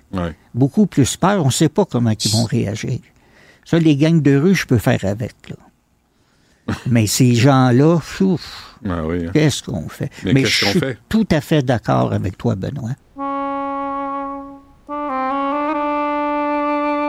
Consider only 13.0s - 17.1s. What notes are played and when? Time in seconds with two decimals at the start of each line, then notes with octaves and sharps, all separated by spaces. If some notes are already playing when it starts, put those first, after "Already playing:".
13.19 C#4
14.89 D4
15.09 C4
15.31 C#4
15.52 D4
15.68 D#4
15.74 D4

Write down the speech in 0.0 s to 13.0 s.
Ouais. Beaucoup plus peur. On ne sait pas comment ils vont réagir. Ça, les gangs de rue, je peux faire avec. Là. Mais ces gens-là, Ah oui. hein. qu'est-ce qu'on fait? Mais je suis fait? tout à fait d'accord avec toi, Benoît.